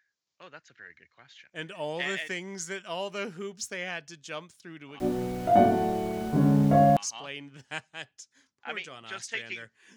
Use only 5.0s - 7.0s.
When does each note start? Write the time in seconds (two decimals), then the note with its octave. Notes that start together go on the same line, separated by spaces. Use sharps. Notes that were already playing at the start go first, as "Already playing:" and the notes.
Already playing: B2 F#3 B3 D4 D5 F#5
5.47 F5
5.55 A2 F#3 A3 D5 F#5
6.33 D3 G#3 C#4
6.71 C#5 F5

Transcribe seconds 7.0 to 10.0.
explain that. Poor I mean, John just taking-